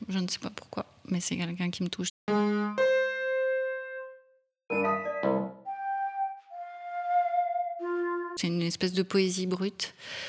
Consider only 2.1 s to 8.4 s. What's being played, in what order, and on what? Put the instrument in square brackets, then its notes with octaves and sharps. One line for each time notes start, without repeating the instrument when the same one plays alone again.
[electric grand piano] G#3
C5
[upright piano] G2 D4 [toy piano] A#4 G#5 [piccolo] D#7
[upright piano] E5 A5 D#6 [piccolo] B6
[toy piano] D5
[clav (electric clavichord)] C2
[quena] G5
F5
F4